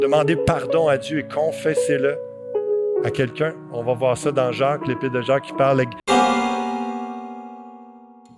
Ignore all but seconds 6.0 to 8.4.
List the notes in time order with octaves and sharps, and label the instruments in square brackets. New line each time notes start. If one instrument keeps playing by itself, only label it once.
[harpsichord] A#3 B3 C#4 G4 A#4 C5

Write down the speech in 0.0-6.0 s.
Demandez pardon à Dieu et confessez-le à quelqu'un. On va voir ça dans Jacques, l'épître de Jacques qui parle,